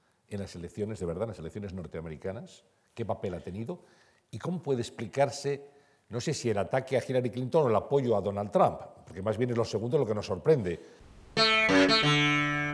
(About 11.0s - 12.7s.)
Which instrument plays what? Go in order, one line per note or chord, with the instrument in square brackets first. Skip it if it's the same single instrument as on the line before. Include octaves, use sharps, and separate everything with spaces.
[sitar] A3
F#2
A3
D3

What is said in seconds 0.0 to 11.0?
en las elecciones, de verdad, en las elecciones norteamericanas, qué papel ha tenido y cómo puede explicarse, no sé si el ataque a Hillary Clinton o el apoyo a Donald Trump, porque más bien es lo segundo lo que nos sorprende,